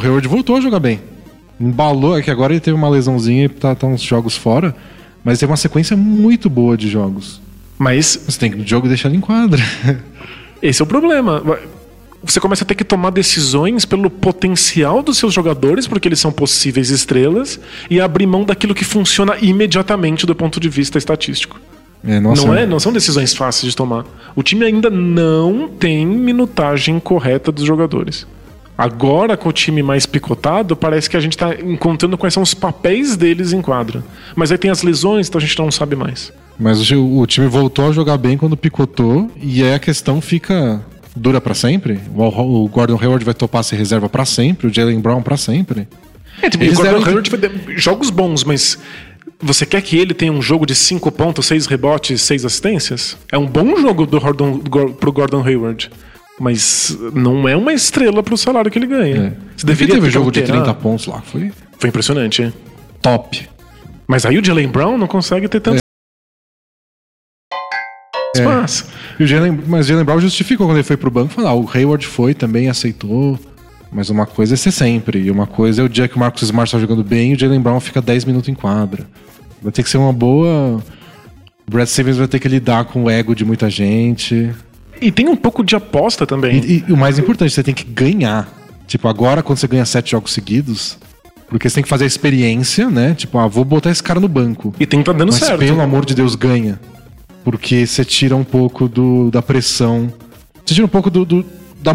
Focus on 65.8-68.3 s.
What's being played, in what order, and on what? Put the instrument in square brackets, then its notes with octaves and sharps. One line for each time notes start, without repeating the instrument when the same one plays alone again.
[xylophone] C#5 F5 F#5 A5 C6
G5 A5 G6 G#6 B6 C7
C5 D5 E5 A#5 B5 C#6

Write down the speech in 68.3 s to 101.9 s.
espaço. E o Jalen, mas o Jalen Brown justificou quando ele foi pro banco, falou, ah, o Hayward foi, também aceitou. Mas uma coisa é ser sempre, e uma coisa é o dia que o Marcus Smart tá jogando bem e o Jalen Brown fica 10 minutos em quadra. Vai ter que ser uma boa. O Brad Stevens vai ter que lidar com o ego de muita gente. E tem um pouco de aposta também. E, e o mais importante, você tem que ganhar. Tipo, agora quando você ganha sete jogos seguidos, porque você tem que fazer a experiência, né? Tipo, ah, vou botar esse cara no banco. E tem que tá dando Mas certo. pelo amor de Deus, ganha. Porque você tira um pouco do, da pressão. Você tira um pouco do, do- da